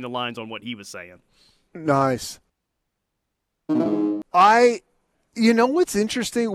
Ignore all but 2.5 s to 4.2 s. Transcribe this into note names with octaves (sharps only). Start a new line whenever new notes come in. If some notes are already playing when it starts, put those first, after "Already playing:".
D#3
B2
E3
G#2